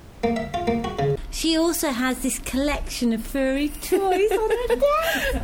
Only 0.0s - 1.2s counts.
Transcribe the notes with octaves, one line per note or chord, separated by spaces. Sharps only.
A#3
E5
F4
A#3
F#4
C#3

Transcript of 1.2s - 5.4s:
she also has this collection of furry toys on her desk.